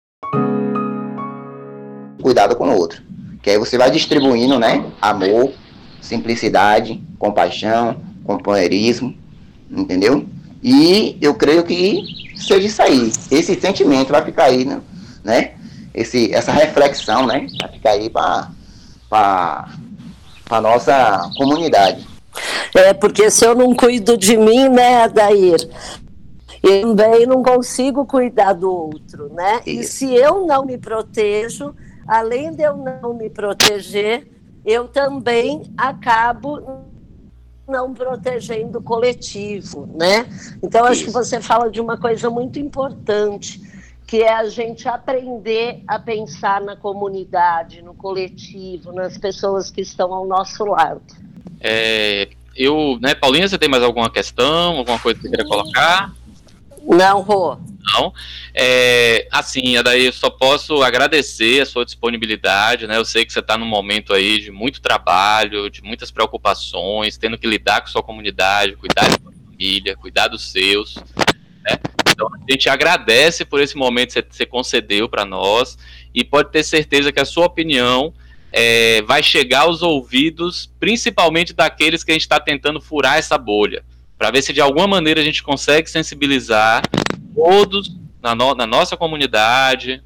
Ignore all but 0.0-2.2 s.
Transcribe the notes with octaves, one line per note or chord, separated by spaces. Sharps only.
C#6
C#3 G#3 B3 D#6
D#6
C#6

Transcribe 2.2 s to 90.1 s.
cuidado com o outro. Que aí você vai distribuindo, né? Amor, simplicidade, compaixão, companheirismo, entendeu? E eu creio que seja isso aí. Esse sentimento vai ficar aí, né? né? esse, essa reflexão, né? Para ficar aí para a nossa comunidade. É, porque se eu não cuido de mim, né, Adair? Eu também não consigo cuidar do outro, né? Isso. E se eu não me protejo, além de eu não me proteger, eu também acabo não protegendo o coletivo, né? Então acho que você fala de uma coisa muito importante que é a gente aprender a pensar na comunidade, no coletivo, nas pessoas que estão ao nosso lado. É, eu, né, Paulinha, você tem mais alguma questão, alguma coisa que você queria colocar? Não, Rô. Não. É, assim, daí eu só posso agradecer a sua disponibilidade, né? Eu sei que você está num momento aí de muito trabalho, de muitas preocupações, tendo que lidar com sua comunidade, cuidar da sua família, cuidar dos seus, né? Então a gente agradece por esse momento que você concedeu para nós e pode ter certeza que a sua opinião é, vai chegar aos ouvidos, principalmente daqueles que a gente está tentando furar essa bolha, para ver se de alguma maneira a gente consegue sensibilizar todos na, no, na nossa comunidade,